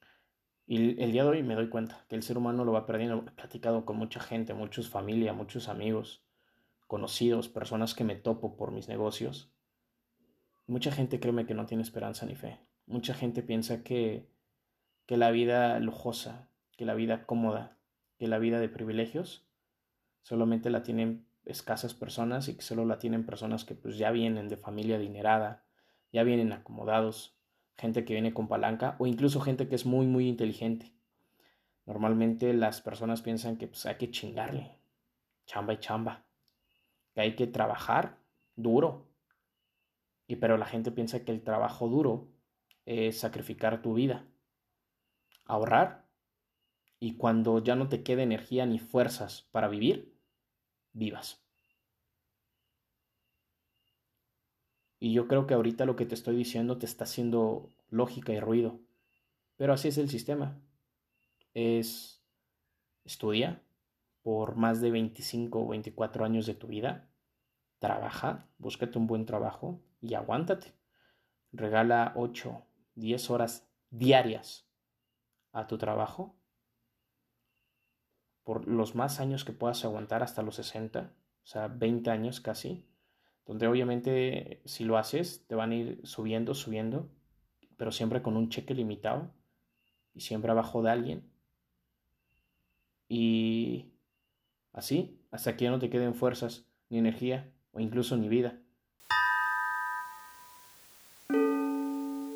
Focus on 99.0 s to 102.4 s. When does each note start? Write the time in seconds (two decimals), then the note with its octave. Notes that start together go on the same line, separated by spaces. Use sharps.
99.10 A5 B5 D#6 G6 A6 A#6
101.30 C#4 A4